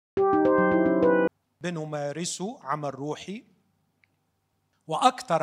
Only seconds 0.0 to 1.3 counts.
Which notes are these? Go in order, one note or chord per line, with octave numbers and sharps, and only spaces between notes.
G4
D#4
C5
F#3
E4
C#4
B4